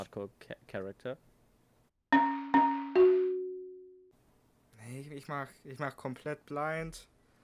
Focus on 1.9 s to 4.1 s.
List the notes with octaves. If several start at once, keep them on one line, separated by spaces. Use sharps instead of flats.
C#4
C#4
F#4